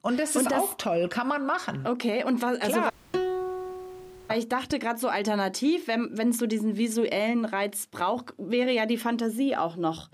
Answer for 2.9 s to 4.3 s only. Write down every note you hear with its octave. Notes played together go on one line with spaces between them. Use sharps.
F#4